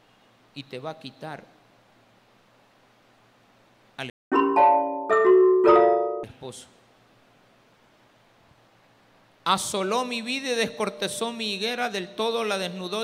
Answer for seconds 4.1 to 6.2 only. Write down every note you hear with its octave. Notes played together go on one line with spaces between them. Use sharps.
C#4 E4 G4 A#4 B5 C6
C#5 D5 F5 A5
A4 E5 D6 E6
F#4 C6
F4 A4 A#4 D5 A#5 D#6
F5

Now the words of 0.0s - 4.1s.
y te va a quitar al